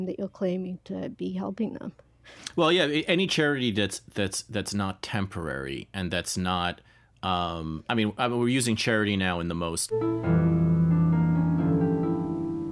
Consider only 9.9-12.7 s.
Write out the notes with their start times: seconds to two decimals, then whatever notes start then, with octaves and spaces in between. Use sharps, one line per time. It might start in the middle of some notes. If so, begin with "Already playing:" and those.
Already playing: A#2 A3 A4
10.01 E4
10.23 F2 E3 G3 F4
10.91 D4
11.12 A#3
11.35 C#4
11.58 G2 D3 F3 A3 E4
11.81 G4
12.03 E4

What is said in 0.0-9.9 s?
that you're claiming to be helping them. Well yeah any charity that's that's that's not temporary and that's not um, I mean, I mean, we're using charity now in the most